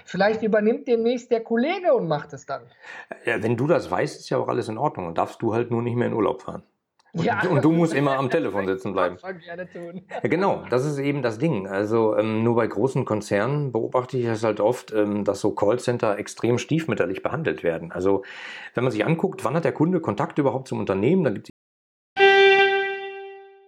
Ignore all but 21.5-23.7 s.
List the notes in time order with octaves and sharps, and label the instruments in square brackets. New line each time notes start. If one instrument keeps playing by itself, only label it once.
[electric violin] G4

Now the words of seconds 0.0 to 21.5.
vielleicht übernimmt demnächst der Kollege und macht es dann. Ja, wenn du das weißt, ist ja auch alles in Ordnung und darfst du halt nur nicht mehr in Urlaub fahren. Und, ja. und du musst immer am Telefon sitzen bleiben. Gerne tun. Genau, das ist eben das Ding. Also ähm, nur bei großen Konzernen beobachte ich es halt oft, ähm, dass so Callcenter extrem stiefmütterlich behandelt werden. Also wenn man sich anguckt, wann hat der Kunde Kontakt überhaupt zum Unternehmen, dann gibt es